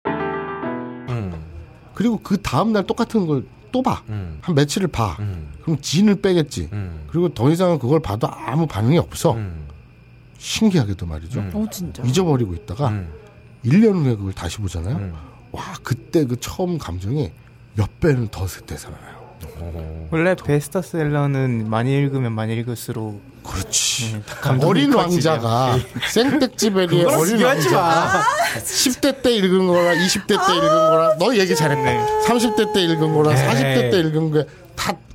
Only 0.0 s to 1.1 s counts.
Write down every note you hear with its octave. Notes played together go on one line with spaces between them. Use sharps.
E2 D3 A3 A4
G4
G4
G4
B2 B3 E4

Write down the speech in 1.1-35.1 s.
음. 그리고 그 다음 날 똑같은 걸 또 봐. 음. 한 며칠을 봐. 음. 그럼 진을 빼겠지. 음. 그리고 더 이상은 그걸 봐도 아무 반응이 없어. 음. 신기하게도 말이죠. 음. 어 진짜. 잊어버리고 있다가 음. 1년 후에 그걸 다시 보잖아요. 음. 와, 그때 그 처음 감정이 몇 배는 더 되살아나요. 원래 베스트셀러는 많이 읽으면 많이 읽을수록 그렇지. 네, 감동이 어린. 왕자가 생백지베리의 그거랑 어린. 왕자가 10대 때 읽은 거랑 20대 때 읽은 거랑 너 얘기 잘했네. 30대 때 읽은 거랑 네. 40대 때 읽은 게 다